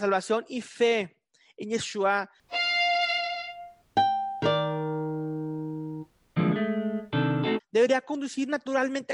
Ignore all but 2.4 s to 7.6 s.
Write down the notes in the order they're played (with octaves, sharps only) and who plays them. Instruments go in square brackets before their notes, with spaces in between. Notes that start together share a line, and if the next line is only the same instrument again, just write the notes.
[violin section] F5
[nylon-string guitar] G5
D#3 A#4 D5
[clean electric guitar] D3 E3 F3 G3 G#3 A#3
G#3 A3
C3 D#3 D4 A4
A3 A#3 C4 D#4 F#4 A4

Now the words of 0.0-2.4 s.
salvación y fe en Yeshua